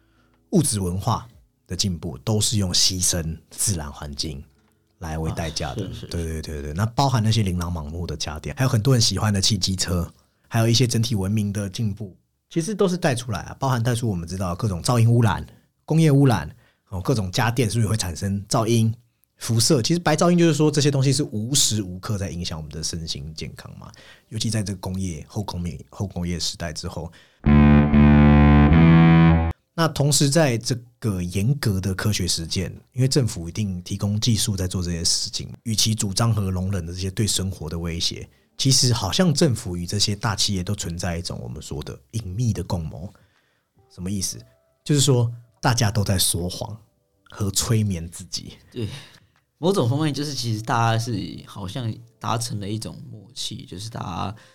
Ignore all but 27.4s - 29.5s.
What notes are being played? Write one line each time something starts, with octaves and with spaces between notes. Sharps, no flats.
D2
D2
E2